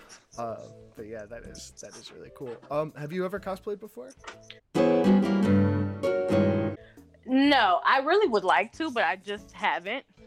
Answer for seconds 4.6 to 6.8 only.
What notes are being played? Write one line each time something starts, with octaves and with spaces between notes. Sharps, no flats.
E3 B3 E4 G#4 C5 C#5
G3 B3 C#4 E4 F#4 C5
G3 A#3 E4 G4
G2 C#3 A3
F#4 A4 A#4 C#5
G2 A#2 D#3 G#3 E4 C#5